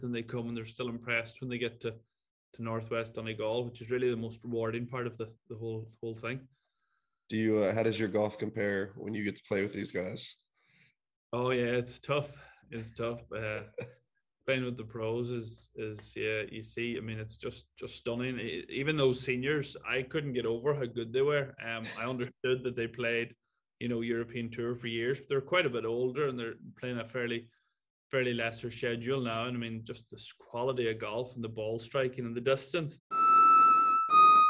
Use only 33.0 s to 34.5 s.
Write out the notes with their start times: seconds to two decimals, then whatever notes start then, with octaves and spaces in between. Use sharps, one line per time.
33.17 E6
34.11 D#6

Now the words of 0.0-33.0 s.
Then they come and they're still impressed when they get to to Northwest Donegal, which is really the most rewarding part of the the whole whole thing do you uh, how does your golf compare when you get to play with these guys? Oh yeah it's tough. It's tough uh, playing with the pros is is yeah you see i mean it's just just stunning. Even those seniors i couldn't get over how good they were. Um i understood that they played you know european tour for years but they're quite a bit older and they're playing a fairly fairly lesser schedule now. And i mean just the quality of golf and the ball striking and the distance